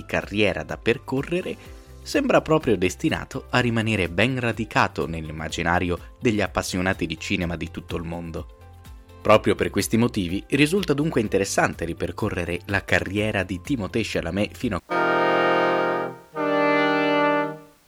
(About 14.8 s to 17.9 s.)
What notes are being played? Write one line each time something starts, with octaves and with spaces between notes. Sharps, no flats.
C3 F3 G#3 D#4 A#4
D#3 G3 D4